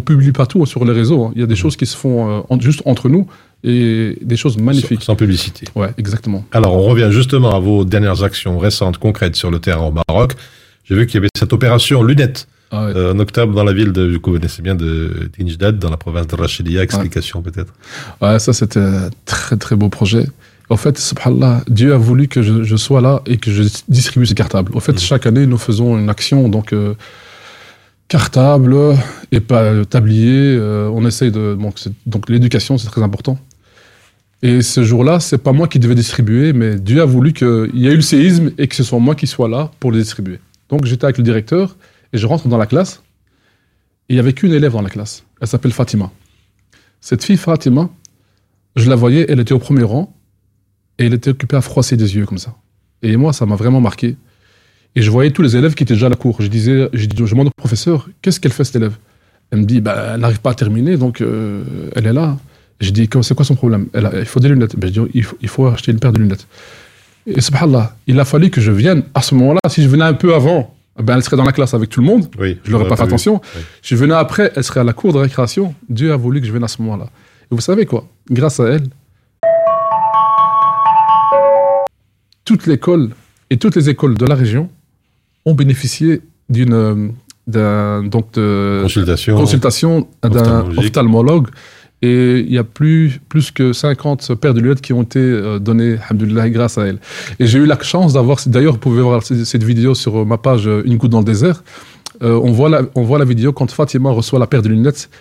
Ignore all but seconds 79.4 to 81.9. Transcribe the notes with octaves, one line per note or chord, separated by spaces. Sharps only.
E5
C#6
A5
C#6
C#6
C#6
A5
C#6
C#5
G5